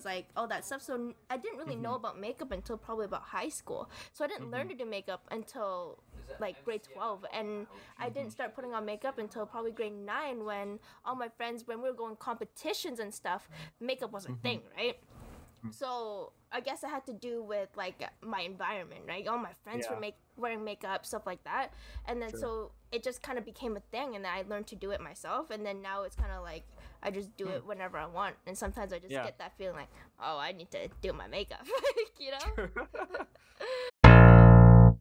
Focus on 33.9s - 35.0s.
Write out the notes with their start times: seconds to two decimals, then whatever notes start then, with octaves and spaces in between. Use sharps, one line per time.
34.04 A#1